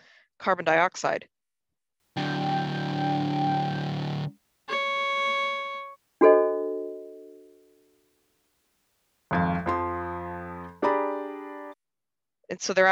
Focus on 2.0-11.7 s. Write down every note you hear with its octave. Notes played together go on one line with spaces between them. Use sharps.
D3 F#3 D4 G5
C#5
D4 F#4 A4 C5 D#5
G#1 F2 F5
F2 F3 C6
D4 G4 G#4 D5 A#5 B5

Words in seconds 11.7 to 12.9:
And so they're Oh.